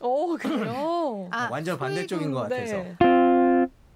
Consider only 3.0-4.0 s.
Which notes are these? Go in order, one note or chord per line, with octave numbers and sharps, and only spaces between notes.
C4 F4